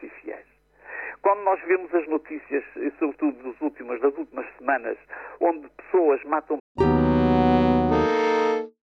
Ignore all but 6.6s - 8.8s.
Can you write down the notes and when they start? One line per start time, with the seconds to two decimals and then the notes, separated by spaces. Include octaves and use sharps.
6.78 D#2 F#3 B3 G4 A#5
7.90 A#3 D#4 A4